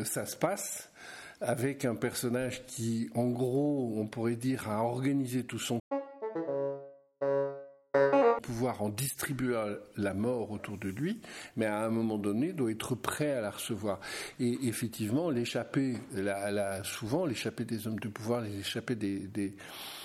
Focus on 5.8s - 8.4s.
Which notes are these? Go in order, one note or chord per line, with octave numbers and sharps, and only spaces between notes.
C#4
A3
E3
C#3
C#3
C#3
C#4
A#3